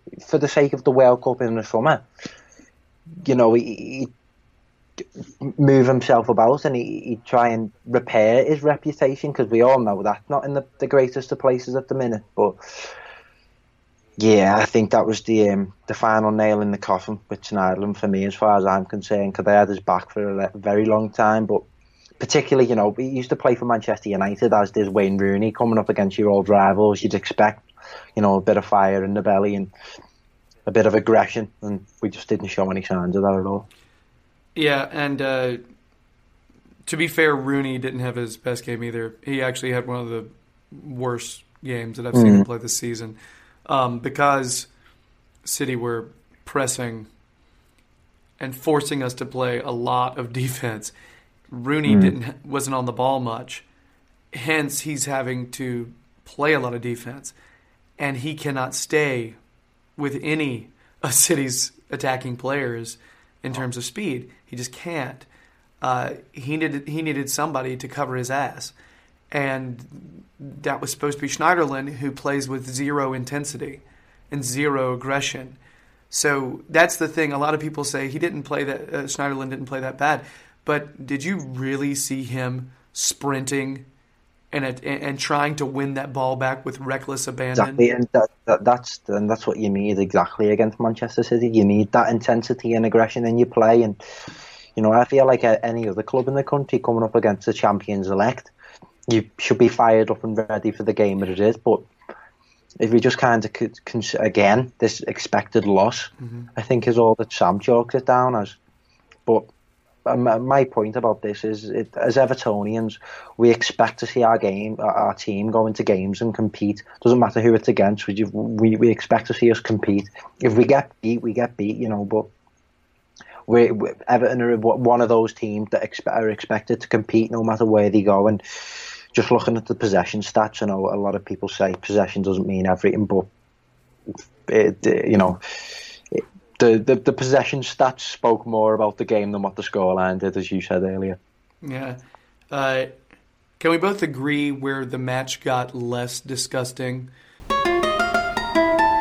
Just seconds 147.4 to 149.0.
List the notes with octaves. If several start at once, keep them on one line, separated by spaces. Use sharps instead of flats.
C#5
F4
D#5
F5
F5
A#5
E4
A5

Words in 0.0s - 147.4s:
for the sake of the World Cup in the summer, you know, he, he move himself about and he, he try and repair his reputation because we all know that not in the, the greatest of places at the minute. But yeah, I think that was the um, the final nail in the coffin with Schneiderlin for me, as far as I'm concerned, because they had his back for a very long time. But particularly, you know, he used to play for Manchester United, as did Wayne Rooney, coming up against your old rivals. You'd expect, you know, a bit of fire in the belly and a bit of aggression, and we just didn't show any signs of that at all. Yeah, and uh, to be fair, Rooney didn't have his best game either. He actually had one of the worst games that I've seen him play this season um, because City were pressing and forcing us to play a lot of defense. Rooney didn't wasn't on the ball much, hence he's having to play a lot of defense, and he cannot stay with any of City's attacking players in terms of speed. He just can't. Uh, he needed he needed somebody to cover his ass, and that was supposed to be Schneiderlin, who plays with zero intensity and zero aggression. So that's the thing. A lot of people say he didn't play that. Uh, Schneiderlin didn't play that bad, but did you really see him sprinting and and, and trying to win that ball back with reckless abandon? Exactly, and that, that, that's and that's what you need exactly against Manchester City. You need that intensity and aggression in your play, and you know I feel like uh, any other club in the country coming up against the champions elect, you should be fired up and ready for the game that it is. But if we just kind of again this expected loss, mm-hmm. I think is all that Sam chalks it down as. But my point about this is, it, as Evertonians, we expect to see our game, our- team go into games and compete. Doesn't matter who it's against. We, we we expect to see us compete. If we get beat, we get beat. You know, but we Everton are one of those teams that are expected to compete no matter where they go. And just looking at the possession stats, I know a lot of people say possession doesn't mean everything, but it, you know. The, the the possession stats spoke more about the game than what the scoreline did, as you said earlier. Yeah. Uh, can we both agree where the match got less disgusting?